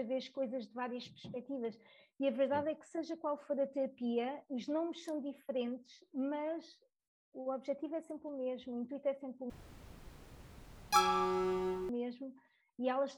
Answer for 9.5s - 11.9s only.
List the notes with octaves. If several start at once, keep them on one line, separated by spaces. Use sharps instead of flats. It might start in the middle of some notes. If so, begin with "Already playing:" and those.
F#3 G#5 D6 E6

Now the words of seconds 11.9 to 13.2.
mesmo e elas